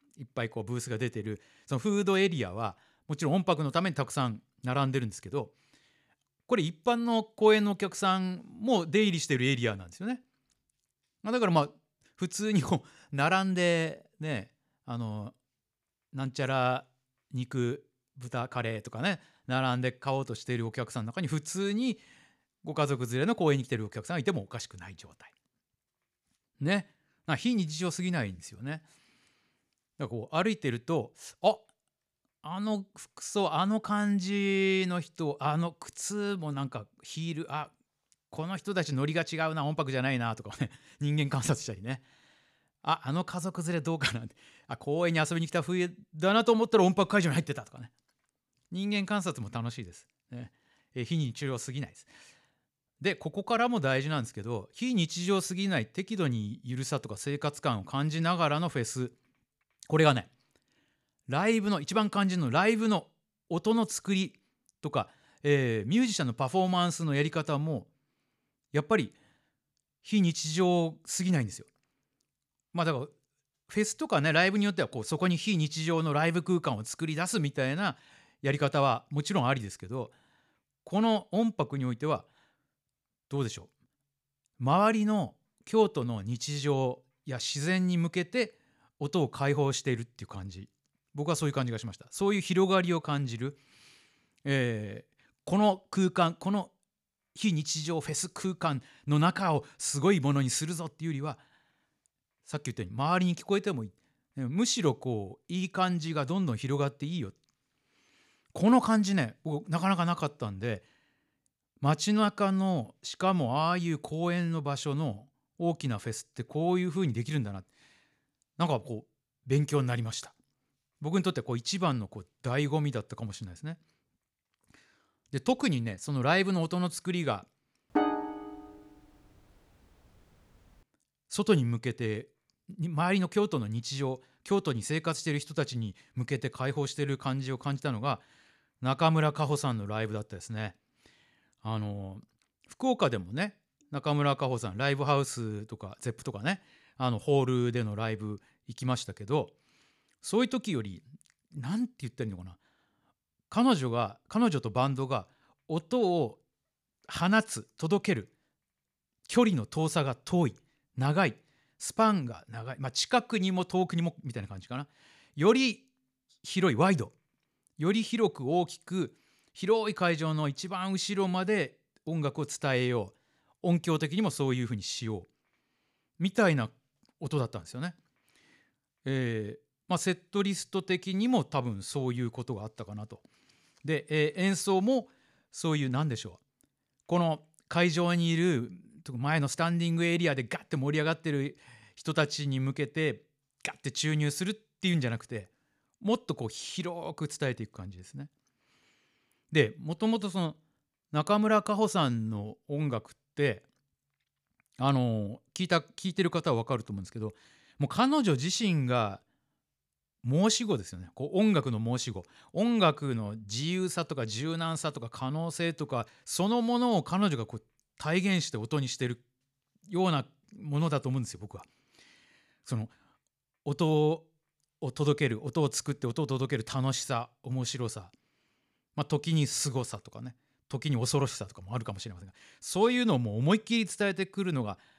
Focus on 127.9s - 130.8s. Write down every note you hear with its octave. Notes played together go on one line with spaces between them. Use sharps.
D4 D#4 G#4 F#5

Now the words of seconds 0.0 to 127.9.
いっぱいこうブースが出てる、そのフードエリアは、もちろん音泊のためにたくさん並んでるんですけど、これ一般の公園のお客さんも出入りしてるエリアなんですよね。だからまあ、普通にこう、並んでね、あの、なんちゃら肉、豚カレーとかね、並んで買おうとしているお客さんの中に普通にご家族連れの公園に来てるお客さんがいてもおかしくない状態。ね。非日常すぎないんですよね。だからこう歩いてるとああの服装あの感じの人あの靴もなんかヒールあこの人たちノリが違うな音泊じゃないなとかね 人間観察したりね。ああの家族連れどうかなあ公園に遊びに来た冬だなと思ったら音泊会場に入ってたとかね。人間観察も楽しいです、ね、え非日常すぎないです。でここからも大事なんですけど非日常すぎない適度にゆるさとか生活感を感じながらのフェス。これがねライブの一番肝心のライブの音の作りとか、えー、ミュージシャンのパフォーマンスのやり方もやっぱり非日常すぎないんですよ。まあだからフェスとかねライブによってはこうそこに非日常のライブ空間を作り出すみたいなやり方はもちろんありですけどこの音楽においてはどうでしょう。周りの京都の日常や自然に向けて音を解放しているっていう感じ。僕はそういう感じがしました。そういう広がりを感じる、えー、この空間この非日常フェス空間の中をすごいものにするぞっていうよりはさっき言ったように周りに聞こえてもいいむしろこういい感じがどんどん広がっていいよこの感じね僕なかなかなかったんで街中のしかもああいう公園の場所の大きなフェスってこういう風にできるんだななんかこう勉強になりました。僕にとってこう一番のこう醍醐味だったかもしれないですね。で特にねそのライブの音の作りが